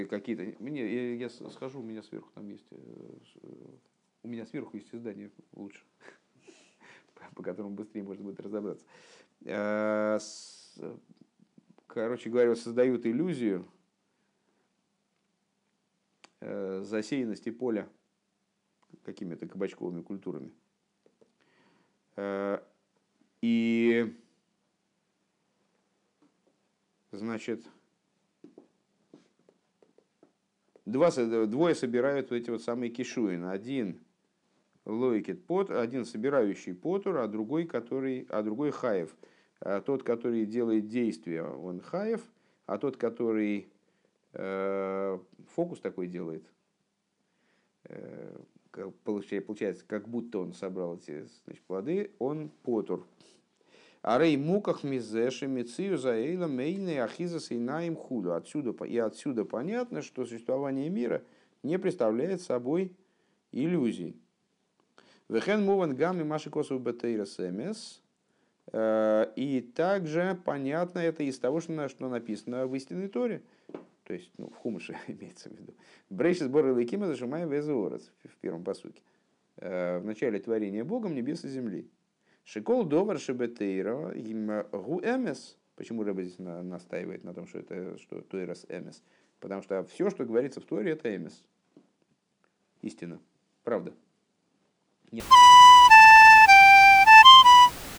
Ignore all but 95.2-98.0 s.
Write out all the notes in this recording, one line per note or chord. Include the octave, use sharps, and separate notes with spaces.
C6
B5
A5
G5
A5
C6
B5